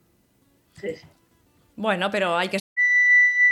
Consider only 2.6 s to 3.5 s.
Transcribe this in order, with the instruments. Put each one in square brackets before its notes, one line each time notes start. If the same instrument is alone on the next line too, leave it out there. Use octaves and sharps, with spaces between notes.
[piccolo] B6